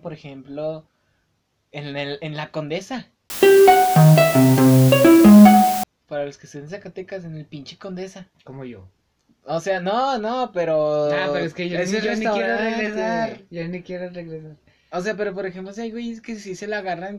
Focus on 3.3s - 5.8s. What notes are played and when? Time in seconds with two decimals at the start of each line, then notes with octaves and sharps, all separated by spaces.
3.43 G4
3.68 F#5
3.96 D#3
4.18 E5
4.35 C3
4.58 C3
4.92 C#5
5.04 E4
5.24 G#3
5.45 F#5